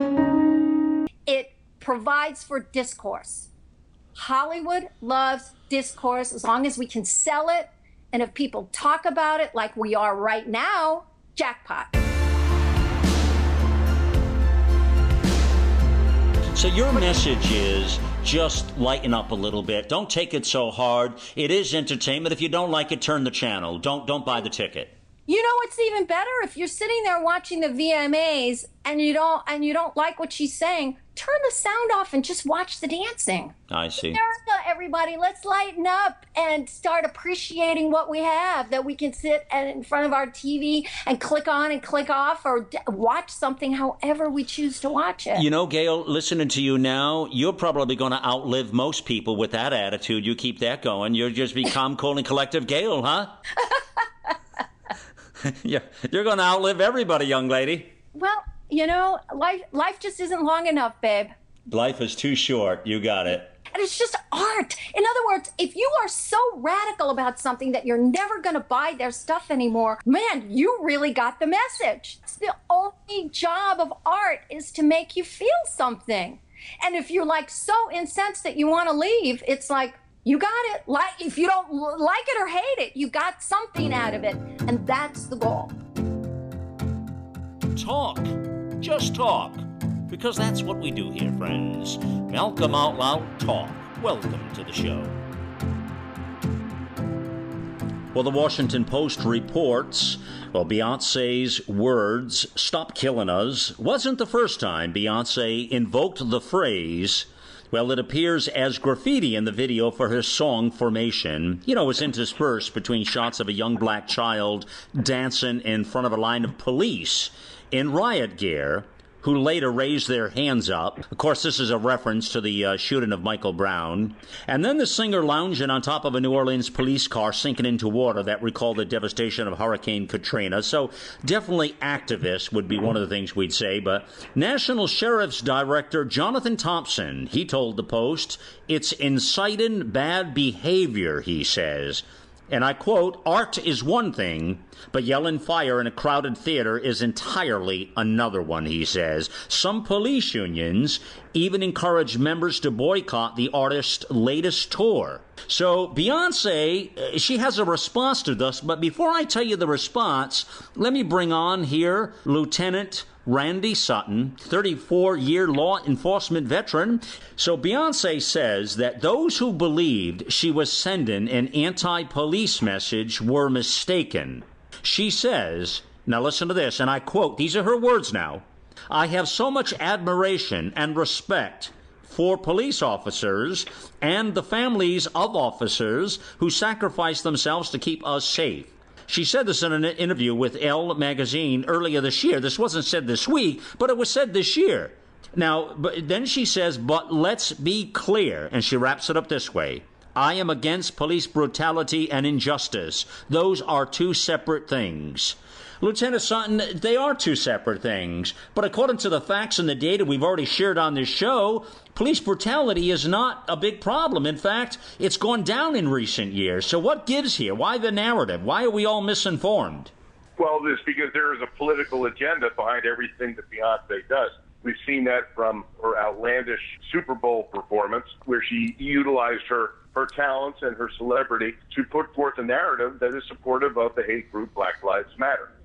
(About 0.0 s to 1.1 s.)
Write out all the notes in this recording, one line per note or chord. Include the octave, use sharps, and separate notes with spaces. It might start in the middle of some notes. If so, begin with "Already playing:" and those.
Already playing: C#4
D#4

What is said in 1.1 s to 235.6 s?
It provides for discourse. Hollywood loves discourse as long as we can sell it, and if people talk about it like we are right now, jackpot. Your message is just lighten up a little bit. Don't take it so hard. It is entertainment. If you don't like it, turn the channel. Don't don't buy the ticket. You know what's even better? If you're sitting there watching the VMAs and you don't and you don't like what she's saying, turn the sound off and just watch the dancing. I see. America, everybody, let's lighten up and start appreciating what we have. That we can sit in front of our TV and click on and click off, or d- watch something however we choose to watch it. You know, Gayl, listening to you now, you're probably going to outlive most people with that attitude. You keep that going. You'll just become calm, cool, and collective, Gayl, huh? yeah, you're going to outlive everybody, young lady. Well, you know, life life just isn't long enough, babe. Life is too short. You got it. And it's just art. In other words, if you are so radical about something that you're never going to buy their stuff anymore, man, you really got the message. It's the only job of art is to make you feel something. And if you're like so incensed that you want to leave, it's like, you got it. Like if you don't like it or hate it, you got something out of it, and that's the goal. Talk. Just talk. Because that's what we do here, friends. Malcolm Out Loud Talk. Welcome to the show. Well, the Washington Post reports, well, Beyonce's words, stop killing us, wasn't the first time Beyonce invoked the phrase, well, it appears as graffiti in the video for her song Formation. You know, it's interspersed between shots of a young black child dancing in front of a line of police in riot gear who later raised their hands up. Of course, this is a reference to the uh, shooting of Michael Brown. And then the singer lounging on top of a New Orleans police car sinking into water that recalled the devastation of Hurricane Katrina. So definitely activist would be one of the things we'd say. But National Sheriff's Director Jonathan Thompson, he told the Post, it's inciting bad behavior, he says. And I quote, art is one thing, but yelling fire in a crowded theater is entirely another one, he says. Some police unions even encourage members to boycott the artist's latest tour. So Beyonce, uh, she has a response to this, but before I tell you the response, let me bring on here Lieutenant Randy Sutton, 34 year law enforcement veteran. So Beyonce says that those who believed she was sending an anti police message were mistaken. She says, now listen to this, and I quote, these are her words now. I have so much admiration and respect for police officers and the families of officers who sacrifice themselves to keep us safe. She said this in an interview with Elle magazine earlier this year. This wasn't said this week, but it was said this year. Now, but then she says, but let's be clear, and she wraps it up this way. I am against police brutality and injustice. Those are two separate things. Lieutenant Sutton, they are two separate things. But according to the facts and the data we've already shared on this show, police brutality is not a big problem. In fact, it's gone down in recent years. So what gives here? Why the narrative? Why are we all misinformed? Well, it's because there is a political agenda behind everything that Beyonce does. We've seen that from her outlandish Super Bowl performance, where she utilized her her talents and her celebrity to put forth a narrative that is supportive of the hate group Black Lives Matter.